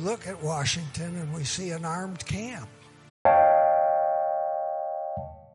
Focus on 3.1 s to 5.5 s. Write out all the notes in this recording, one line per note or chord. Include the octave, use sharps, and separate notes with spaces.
C#5 D#5 F5 G5 A5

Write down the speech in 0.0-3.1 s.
look at Washington and we see an armed camp.